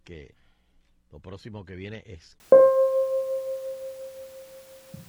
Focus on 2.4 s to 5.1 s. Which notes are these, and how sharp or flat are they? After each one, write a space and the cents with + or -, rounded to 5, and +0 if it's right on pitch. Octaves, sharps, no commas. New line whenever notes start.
C5 +25